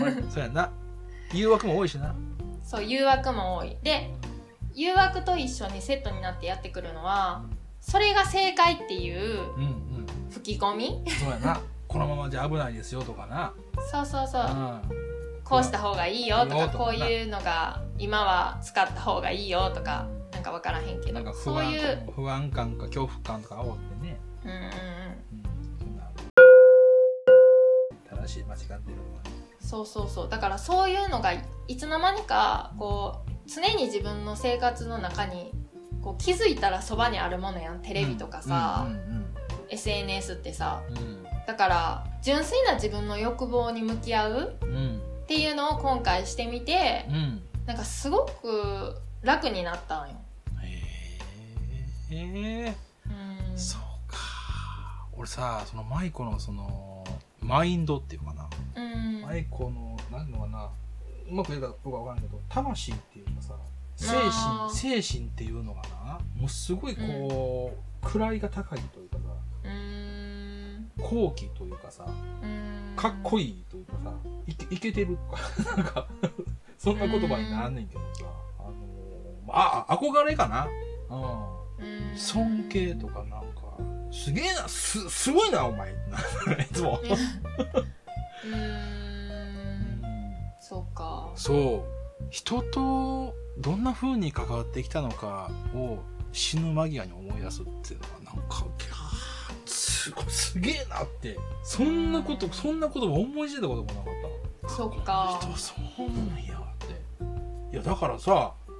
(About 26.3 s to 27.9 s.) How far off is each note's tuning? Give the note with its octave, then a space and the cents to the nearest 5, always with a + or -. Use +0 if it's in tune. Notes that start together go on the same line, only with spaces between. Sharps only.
C5 -40
C5 -30